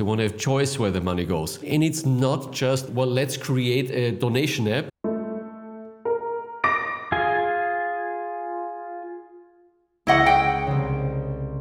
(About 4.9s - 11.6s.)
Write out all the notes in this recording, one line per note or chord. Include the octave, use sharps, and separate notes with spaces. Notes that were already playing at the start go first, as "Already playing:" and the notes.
A3
A#4
D6 A#6 D7
F4 G#4 G#5
C#2 E4 D#5 F#5 C#6 D6
G5
C2 C#3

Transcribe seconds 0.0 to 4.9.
They want to have choice where their money goes. And it's not just, well, let's create a donation app.